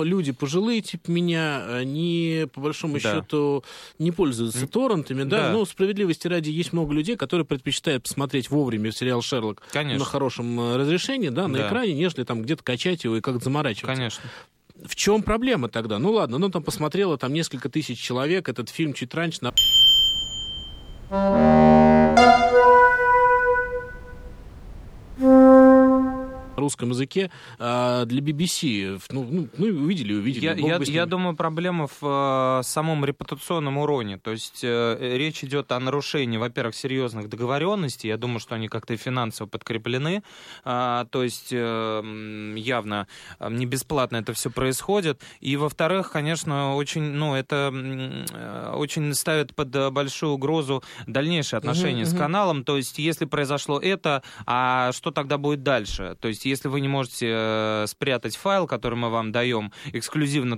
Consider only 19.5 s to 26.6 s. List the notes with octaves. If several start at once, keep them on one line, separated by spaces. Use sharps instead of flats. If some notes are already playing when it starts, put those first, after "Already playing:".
G7
G3
D#2
B3 F5
B4
C4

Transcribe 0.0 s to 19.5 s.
люди пожилые, типа меня, они, по большому да. счету, не пользуются торрентами, да? да, ну, справедливости ради, есть много людей, которые предпочитают посмотреть вовремя сериал «Шерлок» Конечно. на хорошем э, разрешении, да, на да. экране, нежели там где-то качать его и как-то заморачиваться. Конечно. В чем проблема тогда? Ну ладно, ну там посмотрело там несколько тысяч человек этот фильм чуть раньше на